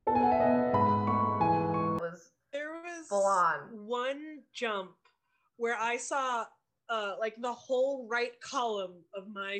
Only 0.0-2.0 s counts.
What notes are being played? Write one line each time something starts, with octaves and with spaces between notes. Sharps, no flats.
B3 A4
G#5
F#5
E5
B3 D#5
G#2 B5
A3 C#6
E3 G#5
C#6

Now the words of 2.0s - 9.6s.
was There was full one jump where I saw uh, like the whole right column of my